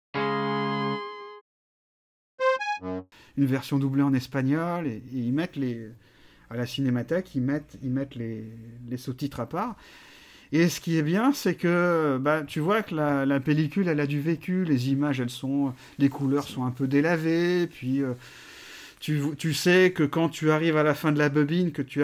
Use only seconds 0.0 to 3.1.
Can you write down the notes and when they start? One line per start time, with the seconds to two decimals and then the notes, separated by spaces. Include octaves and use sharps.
0.15 C#3 G#3 G#4 C6
2.40 C5
2.59 G#5
2.80 F#2